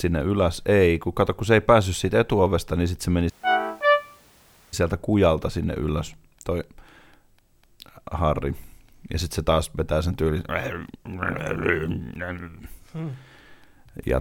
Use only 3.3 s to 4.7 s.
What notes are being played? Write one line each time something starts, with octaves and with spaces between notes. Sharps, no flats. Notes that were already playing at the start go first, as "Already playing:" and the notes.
A3 E4 G4 F#5
D5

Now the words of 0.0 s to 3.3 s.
sinne ylös, ei, kun kato, kun se ei päässyt siitä etuovesta, niin sitten se meni